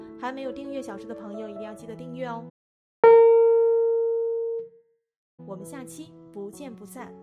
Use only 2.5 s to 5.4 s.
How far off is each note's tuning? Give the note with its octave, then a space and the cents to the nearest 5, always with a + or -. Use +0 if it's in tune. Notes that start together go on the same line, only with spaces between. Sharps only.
A#4 -25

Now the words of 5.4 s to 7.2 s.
我们下期不见不散。